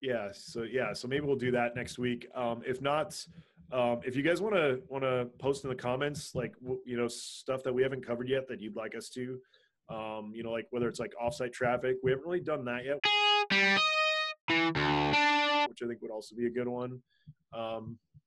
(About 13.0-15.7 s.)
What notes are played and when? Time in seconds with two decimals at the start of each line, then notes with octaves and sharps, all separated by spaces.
13.05 G#4
13.52 G3
13.77 D#5
14.50 E3
14.76 D2
15.13 D4